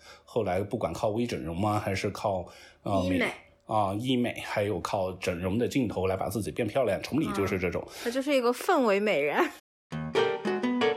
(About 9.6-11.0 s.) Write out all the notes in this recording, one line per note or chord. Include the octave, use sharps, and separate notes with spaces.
D#2
G4 A4 A#4 C#5 D5 G5
G#3 F#4
B3
A4 A#4 C#5 D5 F#5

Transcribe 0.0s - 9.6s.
后来不管靠微整容吗，还是靠呃美啊、医美，还有靠整容的镜头来把自己变漂亮，崇礼就是这种，它就是一个氛围美人，